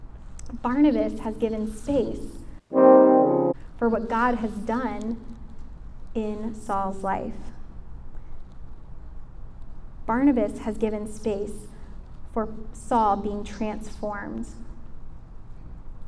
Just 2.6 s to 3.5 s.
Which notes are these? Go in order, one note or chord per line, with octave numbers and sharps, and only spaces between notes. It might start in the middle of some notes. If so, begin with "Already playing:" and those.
D#2 D#3 G3 C4
C#3 F3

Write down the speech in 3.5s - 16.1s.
for what God has done in Saul's life. Barnabas has given space for Saul being transformed.